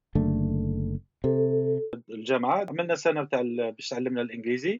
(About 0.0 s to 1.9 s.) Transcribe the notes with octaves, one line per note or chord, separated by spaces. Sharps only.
F#1 D3 A3
C3 A4